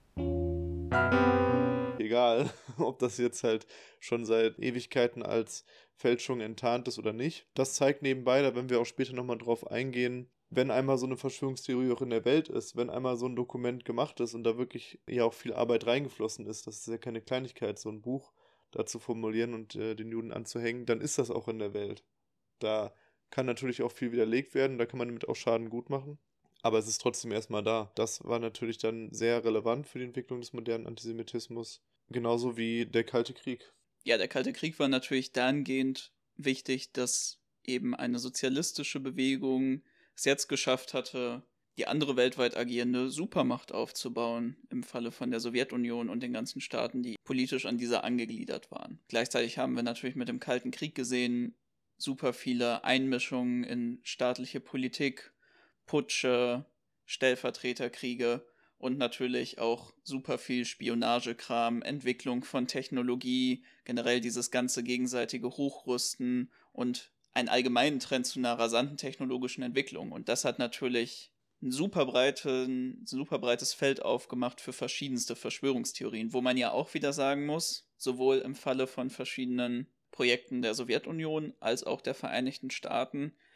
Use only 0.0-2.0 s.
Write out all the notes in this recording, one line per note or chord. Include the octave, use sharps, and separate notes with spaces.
E2 C#4 F4
F#2 B2 E5 F#5 B5 F6
B3 C4 G4
B2 C#4